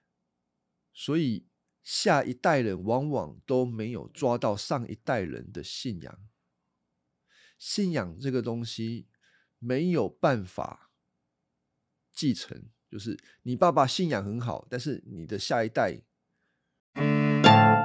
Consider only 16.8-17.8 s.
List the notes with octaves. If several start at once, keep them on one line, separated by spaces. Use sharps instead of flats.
D3 A3
F2 A2 F5 A5